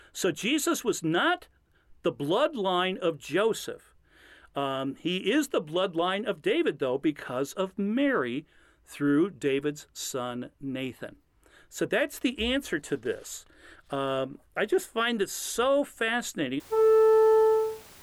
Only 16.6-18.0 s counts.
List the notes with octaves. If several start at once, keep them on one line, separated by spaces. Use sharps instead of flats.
A4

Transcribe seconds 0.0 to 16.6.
So Jesus was not the bloodline of Joseph. Um, he is the bloodline of David, though, because of Mary through David's son Nathan. So that's the answer to this. Um, I just find it so fascinating.